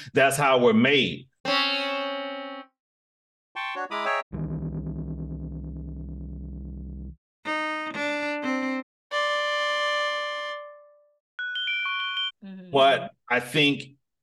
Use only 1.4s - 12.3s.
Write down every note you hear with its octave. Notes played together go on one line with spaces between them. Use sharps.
C4 C#4
G5 A5 C6 C#6
D4 F#4 C#5
G#3 E4 A#5 B5 D6 D#6
G#4 C#5 D#5 E5 G5 A#5
C2 D#3 E3
D#4
D4
C4
D5 C6
F#6
G7
D7
C#6
G7
G7